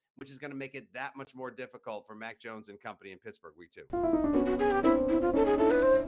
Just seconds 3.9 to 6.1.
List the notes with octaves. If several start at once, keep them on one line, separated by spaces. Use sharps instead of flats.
F4
E4
D#4
D4
B3 C#4 F#4
F#4
G#4
G4
C4 D4 E4
E4
F4
C#4 D#4 A4
G#4
D4 E4 A4
B4
C5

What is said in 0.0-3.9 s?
which is going to make it that much more difficult for Mac Jones and company in Pittsburgh week two.